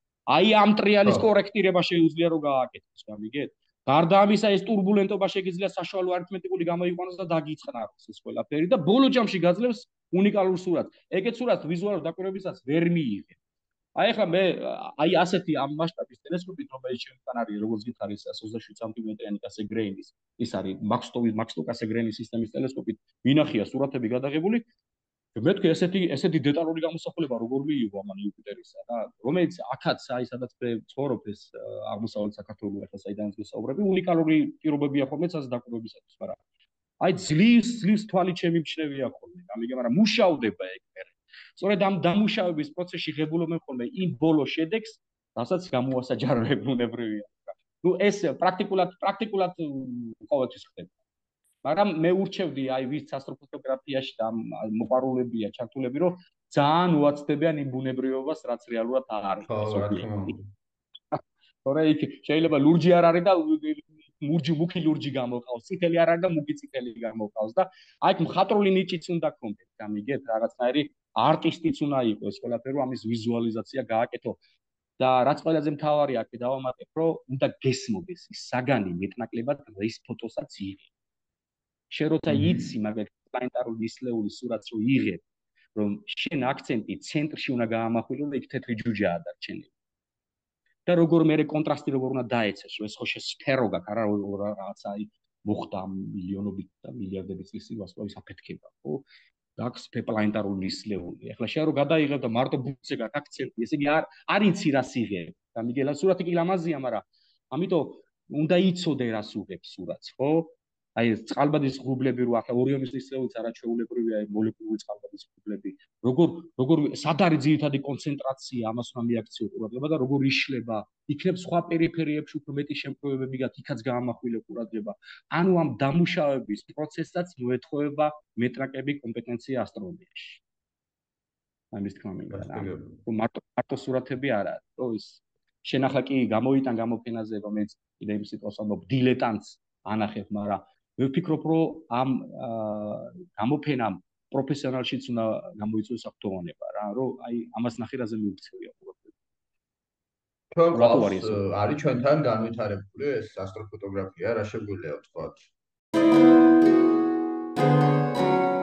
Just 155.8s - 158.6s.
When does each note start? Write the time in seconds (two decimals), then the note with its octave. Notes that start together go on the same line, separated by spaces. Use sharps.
155.94 E4 C5 D5 D#5
156.12 B3 E4 C5
156.62 F#4 G#4
157.56 D3 B3 G#4 C5
157.81 C#5
158.15 F#3 C#4 C#5 B5